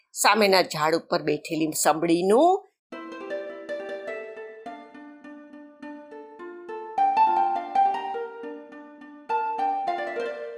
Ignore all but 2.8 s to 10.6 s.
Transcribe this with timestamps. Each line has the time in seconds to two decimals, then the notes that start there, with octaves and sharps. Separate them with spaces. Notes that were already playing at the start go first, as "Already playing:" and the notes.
2.92 E4 C5
3.12 C5
3.21 G4
3.30 D5
3.49 E4
3.69 D5
3.80 G4
3.89 D5
4.07 A4 E5
4.36 A4
4.66 D4 F5
4.94 D4
5.24 D4
5.53 D4
5.82 D4
6.11 A4
6.39 F4
6.68 A4
6.98 D4 G5
7.17 A5
7.27 F4
7.36 G5
7.55 D4 F5
7.75 G5
7.85 G4
7.94 A#5
8.14 A#4
8.43 D4
8.72 D4
9.01 D4
9.29 A#4 A5
9.58 D4 G5
9.87 F4 F5
9.98 D5
10.07 E5
10.16 A#4 C5
10.26 D5